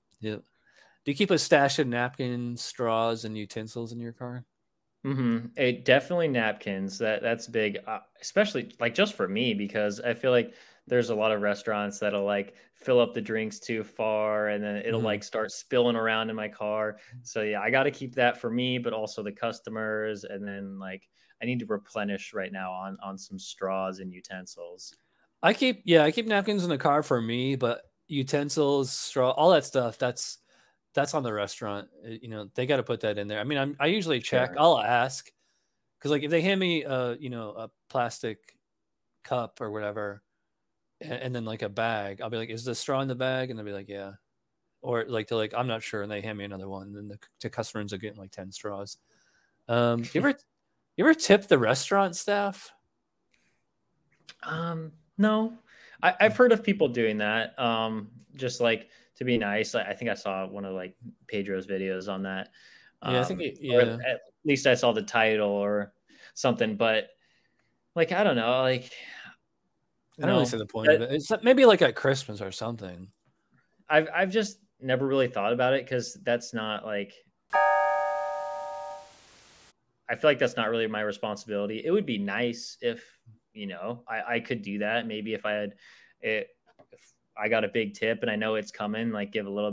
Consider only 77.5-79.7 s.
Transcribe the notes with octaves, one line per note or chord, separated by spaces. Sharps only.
D5 F#5 G5 A#5 D#6 G#6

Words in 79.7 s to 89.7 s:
I feel like that's not really my responsibility. It would be nice if you know I, I could do that. Maybe if I had it if I got a big tip and I know it's coming, like give a little